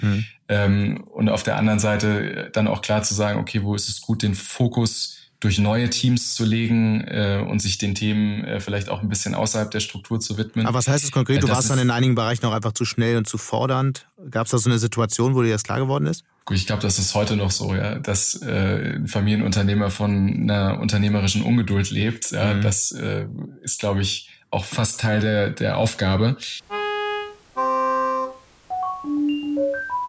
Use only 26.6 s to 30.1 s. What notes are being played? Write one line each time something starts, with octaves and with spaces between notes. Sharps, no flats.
G#4
C4 G4
F#5
C#6
D4
D4
F7
D4
C#5
G6
B5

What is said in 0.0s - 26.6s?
Mhm. Ähm, und auf der anderen Seite dann auch klar zu sagen, okay, wo ist es gut, den Fokus durch neue Teams zu legen äh, und sich den Themen äh, vielleicht auch ein bisschen außerhalb der Struktur zu widmen. Aber was heißt das konkret? Du das warst dann in einigen Bereichen auch einfach zu schnell und zu fordernd. Gab es da so eine Situation, wo dir das klar geworden ist? Gut, ich glaube, das ist heute noch so, ja, dass äh, ein Familienunternehmer von einer unternehmerischen Ungeduld lebt. Ja, mhm. Das äh, ist, glaube ich, auch fast Teil der, der Aufgabe.